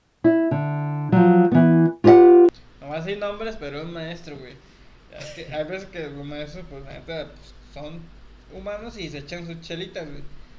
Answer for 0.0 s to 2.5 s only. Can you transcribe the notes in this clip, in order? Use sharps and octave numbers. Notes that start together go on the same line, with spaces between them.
E4
D3
F3 F#3
E3 B3
F4 G4 B4 D#5 F#5